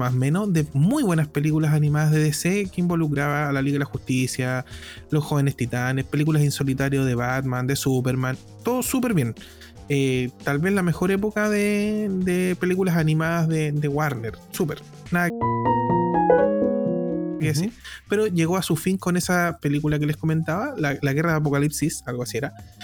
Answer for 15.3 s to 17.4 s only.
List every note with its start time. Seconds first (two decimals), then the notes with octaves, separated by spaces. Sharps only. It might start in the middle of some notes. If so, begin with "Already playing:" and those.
Already playing: A#3
15.41 A#2 B5
15.65 B3 A#5
15.89 F3 A#5
16.13 D#4 G#5
16.30 B4
16.38 G#3 C#5
16.62 B3
16.86 F3
17.10 D#4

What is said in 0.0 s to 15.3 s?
más o menos, de muy buenas películas animadas de DC que involucraba a la Liga de la Justicia, Los Jóvenes Titanes, películas en solitario de Batman, de Superman, todo súper bien. Eh, tal vez la mejor época de, de películas animadas de, de Warner, súper, nada